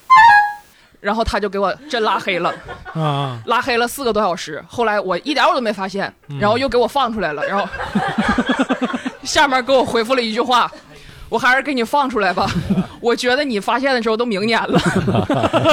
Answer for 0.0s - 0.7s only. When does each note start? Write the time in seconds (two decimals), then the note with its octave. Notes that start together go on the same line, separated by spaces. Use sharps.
0.11 C6
0.17 A5
0.22 A#5
0.28 G#5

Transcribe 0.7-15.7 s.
然后他就给我真拉黑了。啊，拉黑了四个多小时，后来我一点我都没发现，嗯然后又给我放出来了，然后下面给我回复了一句话。我还是给你放出来吧，我觉得你发现的时候都明年了。